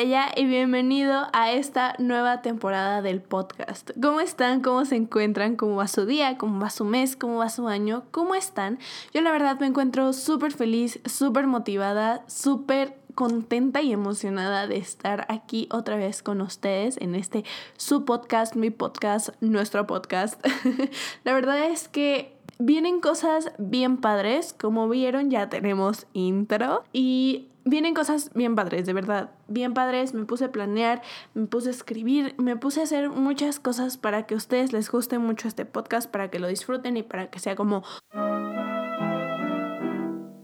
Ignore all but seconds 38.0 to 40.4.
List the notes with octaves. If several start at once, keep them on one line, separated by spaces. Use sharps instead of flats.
G#3 C#4 E4 D#5
G#3 B3 D4 E5
E3 G#3 C4 E4
F#3 A#3 D4
D#3 G3 B3 E4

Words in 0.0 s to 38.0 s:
estrella y bienvenido a esta nueva temporada del podcast. ¿Cómo están? ¿Cómo se encuentran? ¿Cómo va su día? ¿Cómo va su mes? ¿Cómo va su año? ¿Cómo están? Yo la verdad me encuentro súper feliz, súper motivada, súper contenta y emocionada de estar aquí otra vez con ustedes en este su podcast, mi podcast, nuestro podcast. la verdad es que vienen cosas bien padres. Como vieron, ya tenemos intro. Y vienen cosas bien padres, de verdad. Bien padres. Me puse a planear, me puse a escribir, me puse a hacer muchas cosas para que a ustedes les guste mucho este podcast, para que lo disfruten y para que sea como